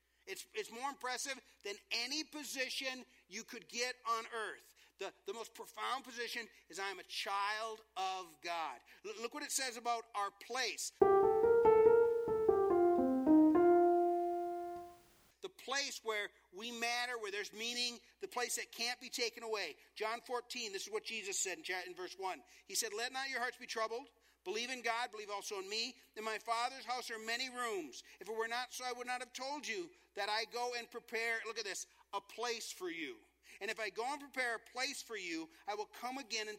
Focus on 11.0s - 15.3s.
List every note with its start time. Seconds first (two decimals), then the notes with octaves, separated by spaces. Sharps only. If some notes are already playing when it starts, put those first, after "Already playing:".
11.01 G4
11.23 A4
11.43 A#4
11.65 A4
11.86 A#4
12.28 A4
12.48 G4
12.70 F4
12.98 C4
13.26 D#4
13.55 F4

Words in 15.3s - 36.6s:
the place where we matter, where there's meaning, the place that can't be taken away. John 14, this is what Jesus said in, in verse 1. He said, Let not your hearts be troubled. Believe in God, believe also in me. In my Father's house are many rooms. If it were not so, I would not have told you that I go and prepare, look at this, a place for you. And if I go and prepare a place for you, I will come again and